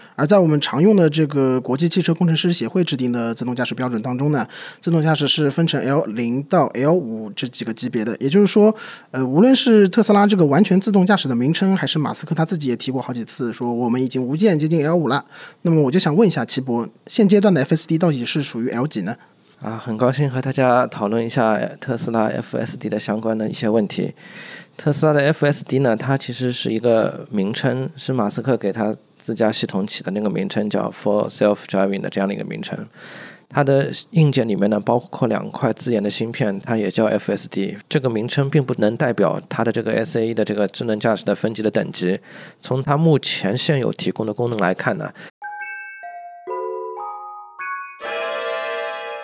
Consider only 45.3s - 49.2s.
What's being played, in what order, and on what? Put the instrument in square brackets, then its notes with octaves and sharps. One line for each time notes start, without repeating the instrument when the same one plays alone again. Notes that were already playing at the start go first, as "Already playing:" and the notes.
[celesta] G#5 G6
G6 C#7 E7
F5
F#4 A4 C5 B5
G#5 A#5 C6 D#6
C#6 F#6 G#6 C#7 D#7
[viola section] A#4 C5 D5 E5 G#5